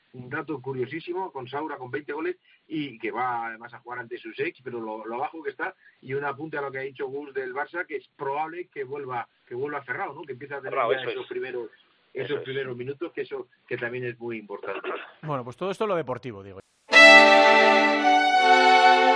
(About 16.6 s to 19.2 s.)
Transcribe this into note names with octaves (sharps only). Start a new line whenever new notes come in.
A3 D4 G4 E5
E5
F#5
C4 F#4 A4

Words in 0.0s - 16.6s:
Un dato curiosísimo, con Saura con 20 goles y que va además a jugar ante sus ex, pero lo, lo bajo que está. Y un apunte a lo que ha dicho Gus del Barça, que es probable que vuelva que vuelva cerrado, ¿no? Que empiece a tener eso esos es. primeros esos Eso es. primeros minutos, que eso que también es muy importante. Bueno, pues todo esto es lo deportivo, digo.